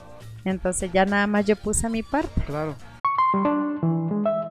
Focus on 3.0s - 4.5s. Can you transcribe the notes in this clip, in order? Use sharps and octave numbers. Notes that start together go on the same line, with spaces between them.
C#6
C6
G3
D4
E3
G#3
E5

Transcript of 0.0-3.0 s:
Entonces ya nada más yo puse mi parte. Claro.